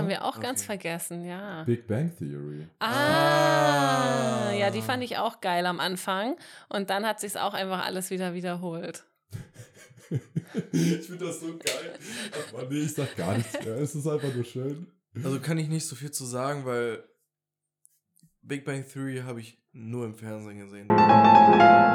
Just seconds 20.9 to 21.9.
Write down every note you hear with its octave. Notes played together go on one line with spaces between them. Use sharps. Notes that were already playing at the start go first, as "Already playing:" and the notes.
Already playing: A2 F3 G#3
A5
A2 G#5
A5
G#5
F3 G#3
G#5
F5